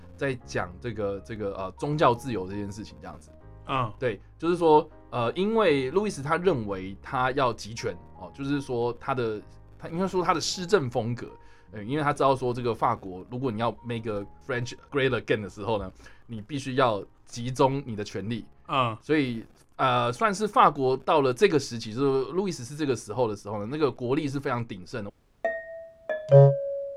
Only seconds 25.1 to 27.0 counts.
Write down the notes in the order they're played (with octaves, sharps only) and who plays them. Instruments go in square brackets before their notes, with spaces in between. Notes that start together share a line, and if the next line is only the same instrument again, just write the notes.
[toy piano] E5
D#5
[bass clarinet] C#3 [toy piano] C#5